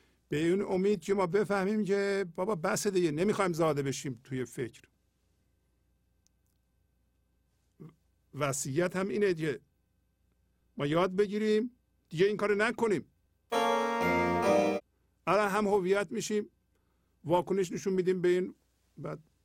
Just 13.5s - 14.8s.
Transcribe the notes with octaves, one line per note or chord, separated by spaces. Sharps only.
A#3 C#4 A4 C#5
F2 F5
G#2 G3 B3